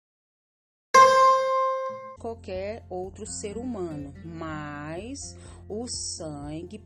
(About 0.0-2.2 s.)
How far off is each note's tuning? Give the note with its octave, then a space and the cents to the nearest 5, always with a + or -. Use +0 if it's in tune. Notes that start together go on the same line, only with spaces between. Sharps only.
C5 +10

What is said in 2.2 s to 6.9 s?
qualquer outro ser humano, mas o sangue